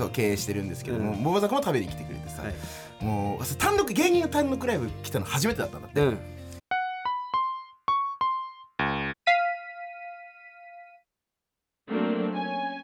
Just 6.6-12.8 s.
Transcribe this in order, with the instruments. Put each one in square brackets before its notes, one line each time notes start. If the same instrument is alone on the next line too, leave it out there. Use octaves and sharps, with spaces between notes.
[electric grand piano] F#5
B5
C6
C#6
C6
C#2
[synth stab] F5 B6 D#7
[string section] F#3 A3 A#3 C4 D4
C#4 G#5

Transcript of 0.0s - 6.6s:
そう経営してるんですけども、うん。桃坂も食べに来てくれてさ、はい。もう単独芸人の単独ライブ来たの初めてだったんだって、うん